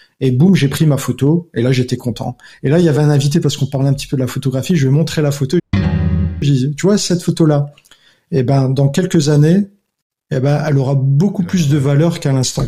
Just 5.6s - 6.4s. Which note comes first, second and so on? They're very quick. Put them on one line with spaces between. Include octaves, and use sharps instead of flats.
G2 F#3 D#3 E2